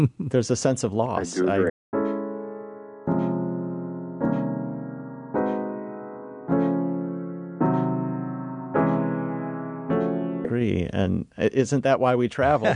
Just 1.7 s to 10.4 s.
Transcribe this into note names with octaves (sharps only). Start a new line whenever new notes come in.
G#3 C#4 E4 A4
C3 F3 G#3 C#4
C3 D#3 G3 A#3 C#4
G#3 C4 D#4 F#4 B4
C#3 F3 A3 C#4
C3 D#3 F#3
C3 E3 G#3 C#4
C#3 F3 A3 C#4 F#4